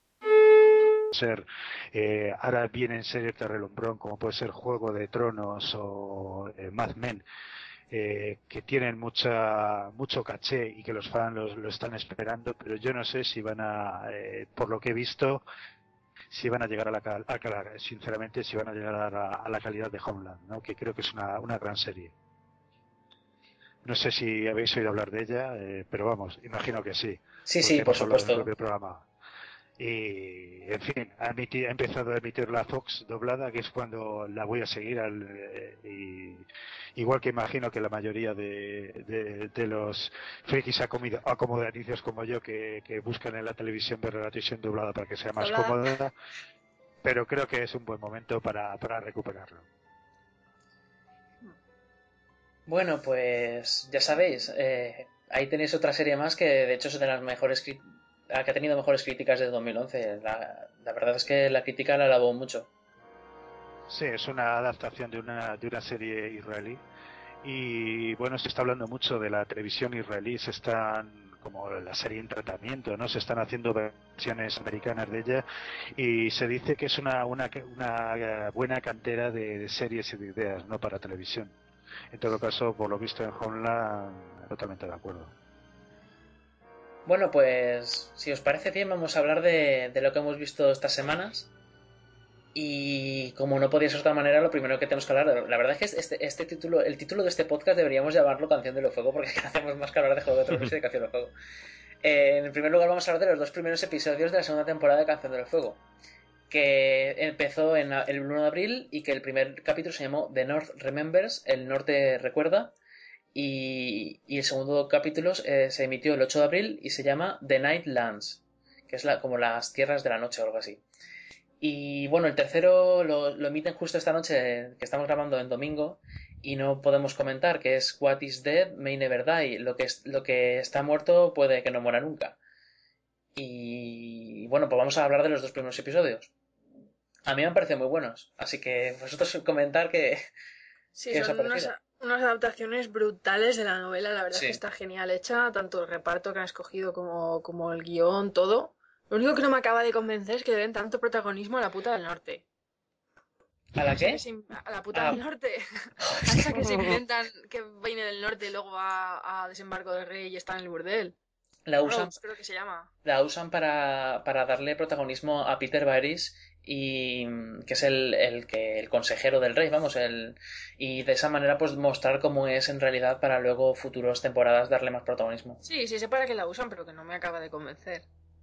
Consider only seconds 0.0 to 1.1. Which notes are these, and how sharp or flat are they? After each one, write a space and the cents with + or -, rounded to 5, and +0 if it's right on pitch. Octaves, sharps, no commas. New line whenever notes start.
A4 -35